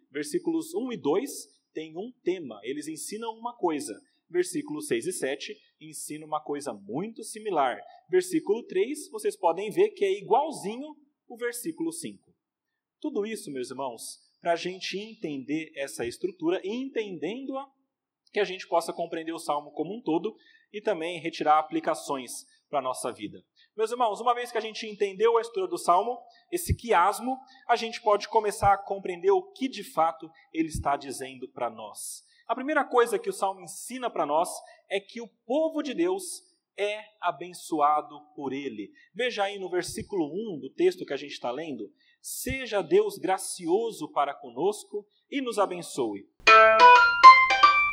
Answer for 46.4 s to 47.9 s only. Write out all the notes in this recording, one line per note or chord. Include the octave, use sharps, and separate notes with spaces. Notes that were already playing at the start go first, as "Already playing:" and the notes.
A3
B4
F6
C6
G5
D6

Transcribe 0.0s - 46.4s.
Versículos 1 e 2 tem um tema, eles ensinam uma coisa. Versículos 6 e 7 ensina uma coisa muito similar. Versículo 3, vocês podem ver que é igualzinho o versículo 5. Tudo isso, meus irmãos, para a gente entender essa estrutura e entendendo-a, que a gente possa compreender o salmo como um todo e também retirar aplicações para a nossa vida. Meus irmãos, uma vez que a gente entendeu a estrutura do salmo, esse quiasmo, a gente pode começar a compreender o que de fato ele está dizendo para nós. A primeira coisa que o salmo ensina para nós é que o povo de Deus é abençoado por ele. Veja aí no versículo 1 do texto que a gente está lendo: Seja Deus gracioso para conosco e nos abençoe,